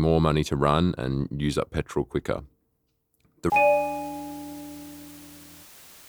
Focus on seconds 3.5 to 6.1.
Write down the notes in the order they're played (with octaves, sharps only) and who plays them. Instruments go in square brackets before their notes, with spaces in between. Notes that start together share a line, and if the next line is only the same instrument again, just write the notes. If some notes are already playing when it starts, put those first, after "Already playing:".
[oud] E2 D4 D5 [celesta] G#5 D#7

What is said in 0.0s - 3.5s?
more money to run and use up petrol quicker. The